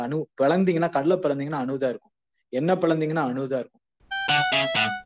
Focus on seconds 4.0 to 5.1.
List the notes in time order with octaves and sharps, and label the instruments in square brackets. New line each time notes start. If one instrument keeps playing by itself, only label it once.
[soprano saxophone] G5
[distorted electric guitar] D3 [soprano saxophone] F#5
[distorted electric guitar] C#3 [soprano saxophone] E5
[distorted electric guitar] A2 [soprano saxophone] F#5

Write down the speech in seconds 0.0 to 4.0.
அணு பிளந்தீங்கன்னா கல்ல பிளந்தீங்கன்னா அணுதான் இருக்கும். என்ன பிளந்தீங்கன்னா அணுதான் இருக்கும்.